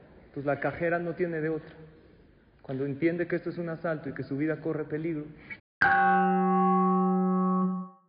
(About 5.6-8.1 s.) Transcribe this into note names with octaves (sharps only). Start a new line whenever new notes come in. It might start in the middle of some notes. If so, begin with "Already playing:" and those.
F#3 G5 F#6 G6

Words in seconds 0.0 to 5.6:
Pues la cajera no tiene de otra. Cuando entiende que esto es un asalto y que su vida corre peligro,